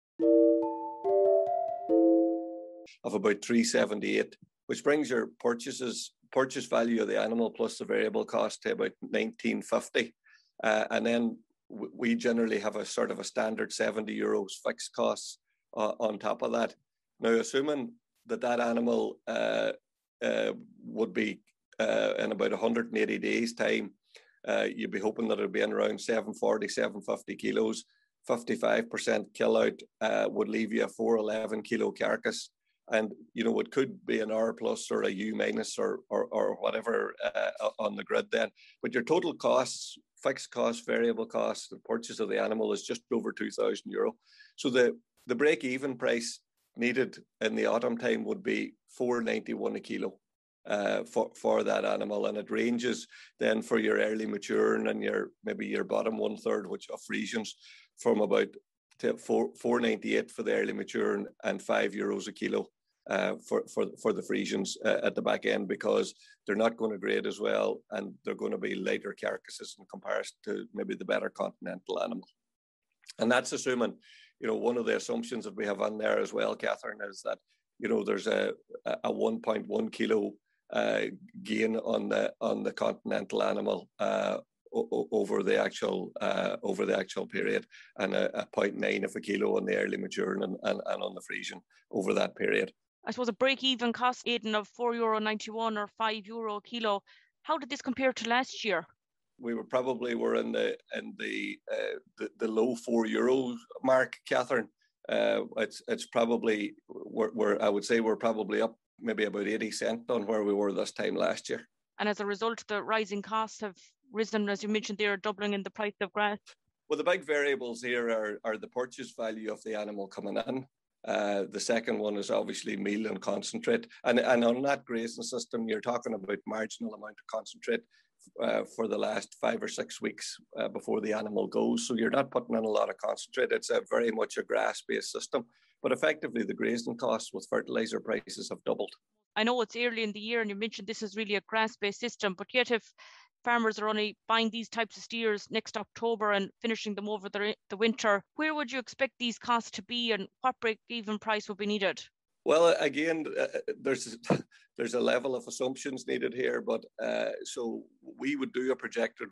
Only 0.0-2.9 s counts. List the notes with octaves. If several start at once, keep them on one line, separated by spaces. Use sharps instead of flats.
E4 A#4 D5
A5
G4 D5 F5
E5
F5
F5
E4 A4 C5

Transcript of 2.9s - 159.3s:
of about three seventy eight, which brings your purchases purchase value of the animal plus the variable cost to about nineteen fifty, uh, and then we generally have a sort of a standard seventy euros fixed costs uh, on top of that. Now, assuming that that animal uh, uh would be uh, in about 180 days' time uh, you'd be hoping that it'd be in around 740, 750 kilos. 55% kill out would leave you a 411 kilo carcass. And, you know, it could be an R plus or a U minus or, or, or whatever uh, on the grid then. But your total costs, fixed costs, variable costs, the purchase of the animal is just over 2,000 euro. So the, the break even price needed in the autumn time would be 491 a kilo uh, for for that animal, and it ranges then for your early maturing and your maybe your bottom one third, which of Friesians, from about to four four ninety eight for the early maturing and five euros a kilo. Uh, for for for the Friesians uh, at the back end because they're not going to grade as well and they're going to be lighter carcasses in comparison to maybe the better continental animal. And that's assuming, you know, one of the assumptions that we have on there as well, Catherine, is that you know there's a a 1.1 kilo uh, gain on the on the continental animal uh, over the actual uh, over the actual period, and a, a 0.9 of a kilo on the early maturing and, and, and on the Friesian over that period. I suppose a break even cost Aidan of four euro ninety one or five euro a kilo. How did this compare to last year? We were probably were in the in the uh, the, the, low four euro mark, Catherine. Uh, it's it's probably we're, we're, I would say we're probably up maybe about 80 cent on where we were this time last year. And as a result, the rising costs have risen, as you mentioned, they are doubling in the price of grass. Well, the big variables here are, are the purchase value of the animal coming in. Uh, the second one is obviously meal and concentrate. And, and on that grazing system, you're talking about marginal amount of concentrate uh, for the last five or six weeks uh, before the animal goes. So you're not putting in a lot of concentrate. It's a very much a grass based system. But effectively, the grazing costs with fertilizer prices have doubled. I know it's early in the year, and you mentioned this is really a grass based system, but yet if farmers are only buying these types of steers next October and finishing them over the, the winter, where would you expect these costs to be and what break even price would be needed? Well, again, uh, uh there's there's a level of assumptions needed here, but uh, so we would do a projected